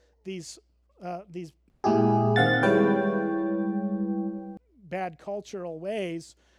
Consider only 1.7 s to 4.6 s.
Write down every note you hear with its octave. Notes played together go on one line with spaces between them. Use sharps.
A#2 G#3 E4 G4 G#4
D#3 C4 F5 F#5 A6
G3 G#3 E4 B4 C#5 G5